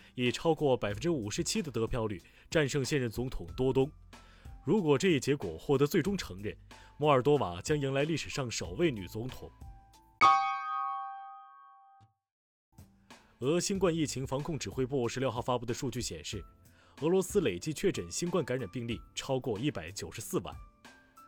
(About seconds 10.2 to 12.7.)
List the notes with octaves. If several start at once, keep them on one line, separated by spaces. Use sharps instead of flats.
G5 C#6 D#6 C#7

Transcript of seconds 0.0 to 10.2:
以超过百分之五十七的得票率战胜现任总统多东。如果这一结果获得最终承认，摩尔多瓦将迎来历史上首位女总统。